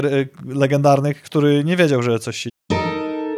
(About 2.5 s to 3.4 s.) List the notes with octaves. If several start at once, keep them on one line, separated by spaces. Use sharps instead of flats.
D#4 A4 A#4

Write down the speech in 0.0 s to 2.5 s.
y, legendarnych, który nie wiedział, że coś się